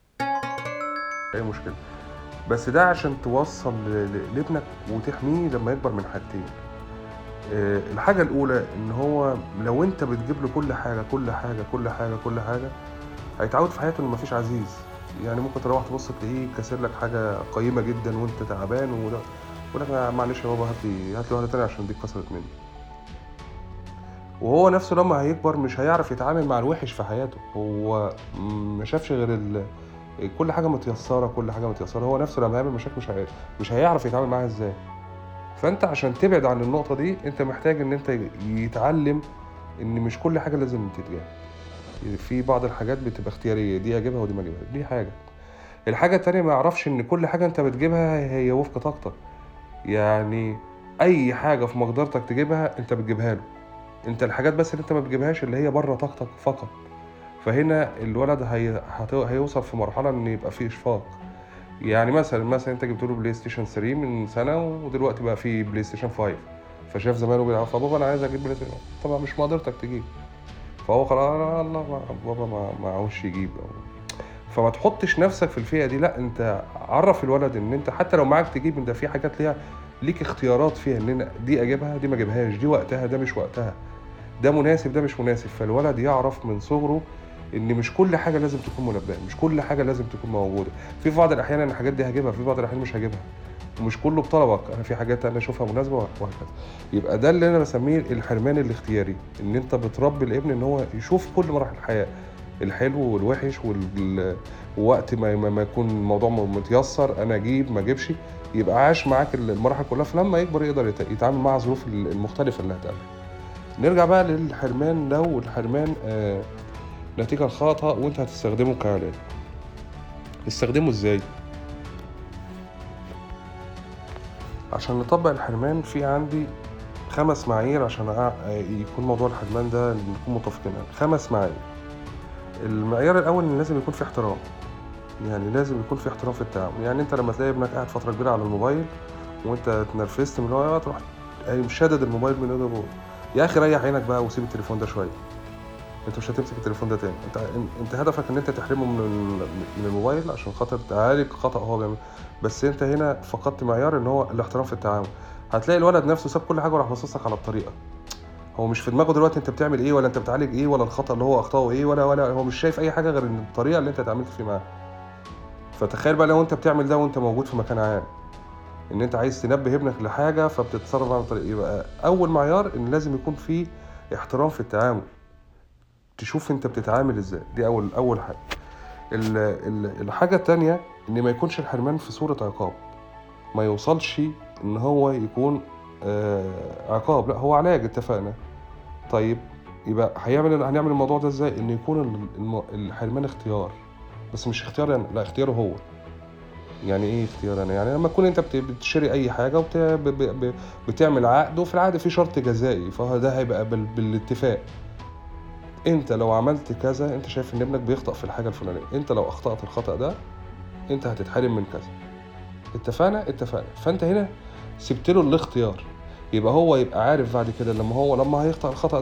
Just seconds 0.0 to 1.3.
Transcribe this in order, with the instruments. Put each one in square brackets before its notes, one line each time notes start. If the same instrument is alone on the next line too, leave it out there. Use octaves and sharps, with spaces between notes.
[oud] C#4 [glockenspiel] G#6
[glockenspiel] C6
[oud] C#4
[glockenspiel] C#7
[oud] C#4
[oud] D4 [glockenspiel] C#7
[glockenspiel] E6
G#6
C#7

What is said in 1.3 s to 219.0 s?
أي مشكلة. بس ده عشان توصل لابنك وتحميه لما يكبر من حاجتين. آه، الحاجة الأولى إن هو لو أنت بتجيب له كل حاجة كل حاجة كل حاجة كل حاجة هيتعود في حياته إن مفيش عزيز. يعني ممكن تروح تبص تلاقيه كاسر لك حاجة قيمة جدا وأنت تعبان وده. يقول لك معلش يا بابا هات لي هات لي واحدة تانية عشان دي اتكسرت مني. وهو نفسه لما هيكبر مش هيعرف يتعامل مع الوحش في حياته. هو ما شافش غير. كل حاجة متيسرة كل حاجة متيسرة. هو نفسه لما يعمل مشاكل مش هي... مش هيعرف يتعامل معاها إزاي. فأنت عشان تبعد عن النقطة دي أنت محتاج إن أنت يتعلم إن مش كل حاجة لازم تتجاه في بعض الحاجات بتبقى اختيارية دي أجيبها ودي ما اجيبها دي حاجة. الحاجة التانية ما يعرفش إن كل حاجة أنت بتجيبها هي وفق طاقتك يعني أي حاجة في مقدرتك تجيبها أنت بتجيبها له. أنت الحاجات بس اللي أنت ما بتجيبهاش اللي هي بره طاقتك فقط. فهنا الولد هي... هيوصل في مرحلة إن يبقى فيه إشفاق. يعني مثلا مثلا أنت جبت له بلاي ستيشن 3 من سنة ودلوقتي بقى في بلاي ستيشن 5 فشاف زميله بيلعب فبابا أنا عايز أجيب بلاي ستيشن طبعا مش مقدرتك تجيب. فهو خلاص الله بابا ما معهوش يجيب. فما تحطش نفسك في الفئة دي. لا أنت عرف الولد إن أنت حتى لو معاك تجيب انت في حاجات ليها ليك اختيارات فيها إن دي أجيبها دي ما أجيبهاش دي وقتها ده مش وقتها. ده مناسب ده مش مناسب. فالولد يعرف من صغره إن مش كل حاجة لازم تكون منبهة مش كل حاجة لازم تكون موجودة. في بعض الأحيان الحاجات دي هجيبها في بعض الأحيان مش هجيبها. ومش كله بطلبك أنا في حاجات أنا أشوفها مناسبة وهكذا. يبقى ده اللي أنا بسميه الحرمان الاختياري. إن أنت بتربي الابن إن هو يشوف كل مراحل الحياة الحلو والوحش ووقت ما ما يكون الموضوع متيسر أنا أجيب ما أجيبش. يبقى عاش معاك المراحل كلها. فلما يكبر يقدر يتعامل مع الظروف المختلفة اللي هتقابله نرجع بقى للحرمان لو الحرمان آه نتيجة لخطأ وانت هتستخدمه كعلاج استخدمه إزاي؟ عشان نطبق الحرمان في عندي خمس معايير عشان يكون موضوع الحرمان ده نكون متفقين عليه. خمس معايير. المعيار الأول إن لازم يكون في احترام. يعني لازم يكون في احترام في التعامل. يعني أنت لما تلاقي ابنك قاعد فترة كبيرة على الموبايل وأنت اتنرفزت من هو تروح شادد الموبايل من إيده. يا أخي ريح عينك بقى وسيب التليفون ده شوية. انت مش هتمسك التليفون ده تاني. انت انت هدفك إن انت تحرمه من من الموبايل عشان خاطر تعالج خطأ هو بيعمله. بس انت هنا فقدت معيار إن هو الاحترام في التعامل. هتلاقي الولد نفسه ساب كل حاجة وراح باصص على الطريقة. هو مش في دماغه دلوقتي انت بتعمل إيه ولا انت بتعالج إيه ولا الخطأ اللي هو أخطأه إيه ولا ولا هو مش شايف أي حاجة غير إن الطريقة اللي انت اتعاملت فيه معاه. فتخيل بقى لو انت بتعمل ده وانت موجود في مكان عام. إن انت عايز تنبه ابنك لحاجة فبتتصرف عن طريق يبقى أول معيار إن لازم يكون في احترام في التعامل. تشوف انت بتتعامل إزاي. دي أول أول حاجة. ال- ال- الحاجة التانية إن ما يكونش الحرمان في صورة عقاب. ما يوصلش إن هو يكون آه عقاب. لأ هو علاج اتفقنا. طيب يبقى هيعمل هنعمل الموضوع ده إزاي؟ إن يكون الحرمان اختيار. بس مش اختيار أنا لأ اختياره هو. يعني إيه اختيار أنا؟ يعني لما تكون أنت بت- بتشتري أي حاجة وبت... ب... ب... ب... بتعمل عقد وفي العقد في شرط جزائي فده هيبقى بال... بالاتفاق. انت لو عملت كذا انت شايف إن ابنك بيخطأ في الحاجة الفلانية. انت لو أخطأت الخطأ ده انت هتتحرم من كذا. اتفقنا؟ اتفقنا. فأنت هنا سبت له الاختيار. يبقى هو يبقى عارف بعد كده لما هو لما هيخطأ الخطأ